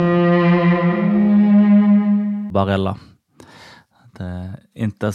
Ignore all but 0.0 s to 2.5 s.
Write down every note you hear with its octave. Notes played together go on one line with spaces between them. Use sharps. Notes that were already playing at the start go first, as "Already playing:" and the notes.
Already playing: F3
G#3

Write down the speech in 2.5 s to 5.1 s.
Barella. Det er Inter